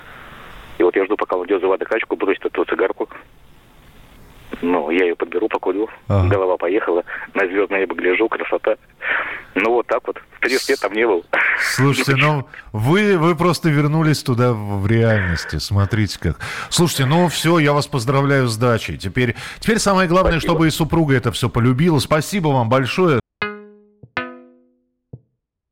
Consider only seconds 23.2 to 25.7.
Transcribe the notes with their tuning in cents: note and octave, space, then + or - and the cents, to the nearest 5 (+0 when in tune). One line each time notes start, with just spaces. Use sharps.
G#3 +0 G#4 +0
B3 +25 F4 -10 E5 -35